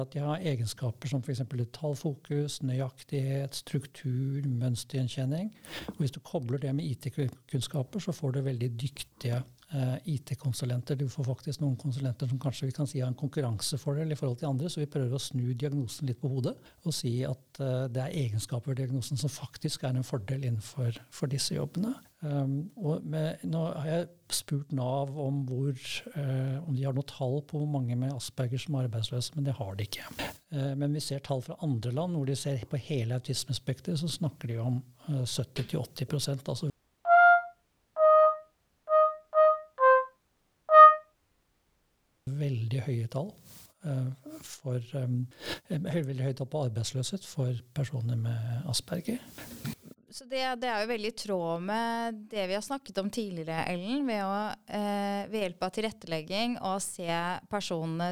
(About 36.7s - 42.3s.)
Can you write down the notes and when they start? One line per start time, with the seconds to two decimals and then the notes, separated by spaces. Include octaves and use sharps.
37.07 F5
37.98 D#5
38.90 D#5
39.35 D#5
39.81 C5
40.71 D#5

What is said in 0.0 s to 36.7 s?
at de har egenskaper som f.eks. detaljfokus, nøyaktighet, struktur, mønstergjenkjenning. Og hvis du kobler det med IT-kunnskaper, så får du veldig dyktige IT-konsulenter. Du får faktisk noen konsulenter som kanskje vi kan si har en konkurransefordel i forhold til andre, så vi prøver å snu diagnosen litt på hodet og si at eh, det er egenskaper ved diagnosen som faktisk er en fordel innenfor disse jobbene. Um, med, nå har jeg spurt Nav om, hvor, uh, om de har noe tall på hvor mange med Asperger som er arbeidsløse, men det har de ikke. Men vi ser tall fra andre land hvor de ser på hele autismespekteret, så snakker de om uh, 70-80% altså